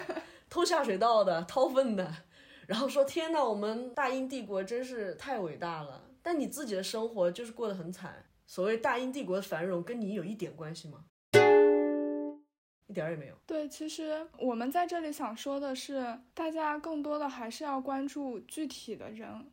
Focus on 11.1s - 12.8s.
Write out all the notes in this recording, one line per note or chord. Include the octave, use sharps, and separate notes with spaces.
D4 F#4 G#4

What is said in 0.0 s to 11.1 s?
偷下水道的、掏粪的，然后说天呐，我们大英帝国真是太伟大了。但你自己的生活就是过得很惨，所谓大英帝国的繁荣跟你有一点关系吗？